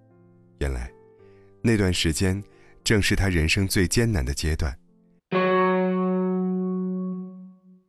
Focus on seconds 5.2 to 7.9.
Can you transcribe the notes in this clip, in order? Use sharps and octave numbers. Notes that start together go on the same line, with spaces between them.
F#3 C#5